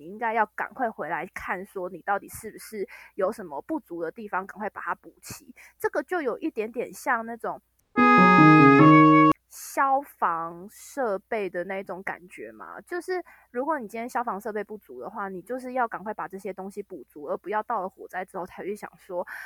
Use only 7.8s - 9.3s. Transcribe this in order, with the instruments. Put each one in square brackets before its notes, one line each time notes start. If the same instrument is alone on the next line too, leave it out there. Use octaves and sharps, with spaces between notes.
[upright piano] B3 [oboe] G#4
[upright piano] F#3
D#3
C#3
[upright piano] D#3 [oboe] C#5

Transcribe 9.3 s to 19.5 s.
消防设备的那种感觉嘛，就是如果你今天消防设备不足的话，你就是要赶快把这些东西补足，而不要到了火灾之后才去想说